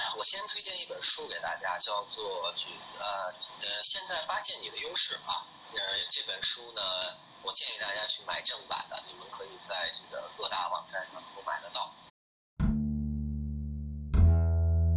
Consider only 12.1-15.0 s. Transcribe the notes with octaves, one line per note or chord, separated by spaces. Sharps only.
D2
E2